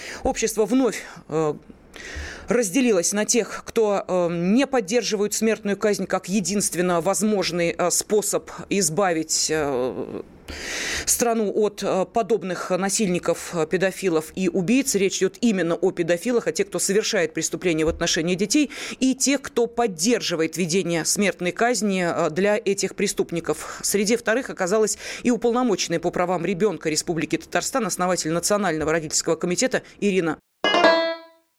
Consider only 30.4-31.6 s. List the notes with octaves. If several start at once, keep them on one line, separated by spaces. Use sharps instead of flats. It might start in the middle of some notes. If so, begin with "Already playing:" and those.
G#4
F4
E4